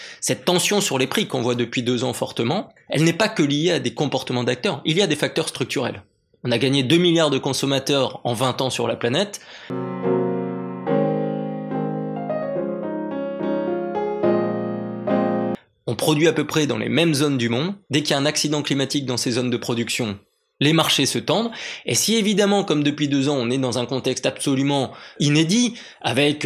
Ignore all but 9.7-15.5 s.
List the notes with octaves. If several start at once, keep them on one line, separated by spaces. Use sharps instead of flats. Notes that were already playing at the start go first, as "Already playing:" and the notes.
Already playing: C3 F#3 A#3
C3 F#3 A#3
D#3 G#3 C4 C#5
D#3 G#3 C4
F5
D#5
C#5
F3 G#3 C#4 C5
D#4
C#4
F3 G#3 C#4 D#4
F4
G#4
A#2 F3 G#3 C4 D#5
A#2 F3 G#3 C4 D#5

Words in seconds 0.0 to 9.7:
cette tension sur les prix qu'on voit depuis deux ans fortement, elle n'est pas que liée à des comportements d'acteurs, il y a des facteurs structurels. On a gagné 2 milliards de consommateurs en 20 ans sur la planète,